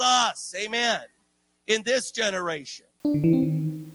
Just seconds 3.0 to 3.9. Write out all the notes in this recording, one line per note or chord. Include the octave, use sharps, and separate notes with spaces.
D4
D3
E3
C4
D#3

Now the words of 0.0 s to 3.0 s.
us. Amen. In this generation.